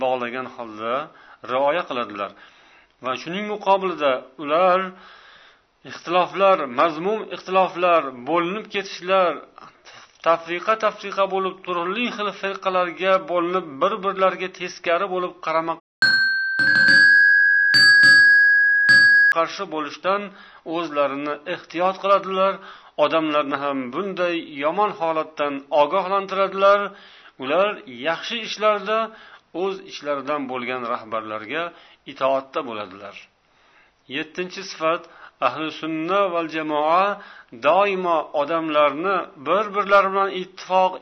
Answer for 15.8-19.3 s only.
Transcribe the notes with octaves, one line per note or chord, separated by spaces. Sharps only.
G6
G6
G#6
G6
G#6
G#6
G#6
G#6